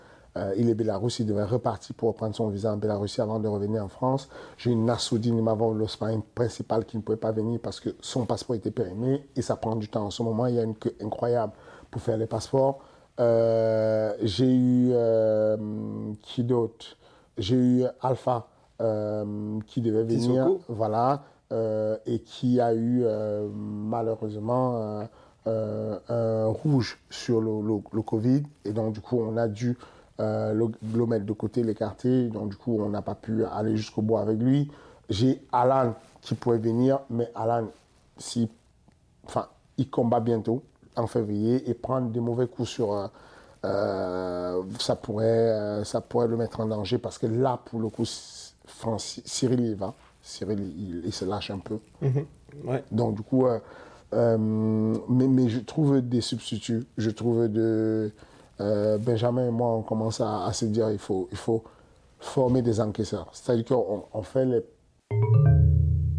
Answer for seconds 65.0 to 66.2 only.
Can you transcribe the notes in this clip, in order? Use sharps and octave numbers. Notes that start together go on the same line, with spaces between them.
A2
A#2
D3
E2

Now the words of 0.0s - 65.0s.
Euh, il est Bélarus, il devait repartir pour prendre son visa en Bélarus avant de revenir en France. J'ai eu Nassoudine Mavon, le sparring principal, qui ne pouvait pas venir parce que son passeport était périmé et ça prend du temps. En ce moment, il y a une queue incroyable pour faire les passeports. Euh, j'ai eu euh, qui d'autre? J'ai eu Alpha euh, qui devait venir, Sissoko. voilà, euh, et qui a eu euh, malheureusement un rouge sur le, le- le Covid, et donc du coup on a dû euh, le, le mettre de côté, l'écarter, donc du coup on n'a pas pu aller jusqu'au bout avec lui. J'ai Alan qui pouvait venir, mais Alan, si enfin, il combat bientôt, en février, et prendre des mauvais coups sur. euh, euh, ça, pourrait, euh, ça pourrait le mettre en danger parce que là, pour le coup, Cyril il y va. Cyril, il, il se lâche un peu. Ouais. Donc, du coup, euh, mais, mais je trouve des substituts. Je trouve de. Euh, Benjamin et moi, on commence à, à se dire il faut, il faut former des encaisseurs. C'est-à-dire qu'on on fait les,